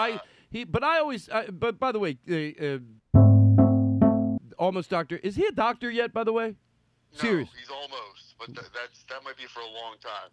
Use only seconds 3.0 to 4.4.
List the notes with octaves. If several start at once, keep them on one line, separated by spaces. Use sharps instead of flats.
G#2 A3 C4
A3 C4
A3 C4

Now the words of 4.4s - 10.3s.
almost doctor, is he a doctor yet? By the way, no, serious. he's almost, but th- that's that might be for a long time.